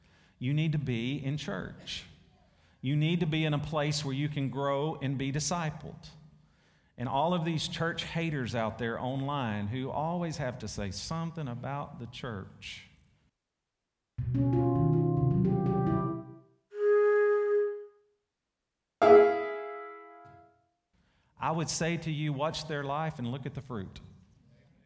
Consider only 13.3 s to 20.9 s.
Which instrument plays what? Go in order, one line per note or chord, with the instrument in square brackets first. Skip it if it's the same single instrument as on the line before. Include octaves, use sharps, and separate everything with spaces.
[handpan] B2
C#4
F4
D#3
F4
C3
F#3
G4
G4
E4
[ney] G#4
[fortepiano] E4 G#4 E5 F5